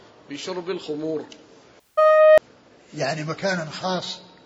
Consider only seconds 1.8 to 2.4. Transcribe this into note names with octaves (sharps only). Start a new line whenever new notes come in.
D#5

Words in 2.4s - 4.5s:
يعني مكان خاص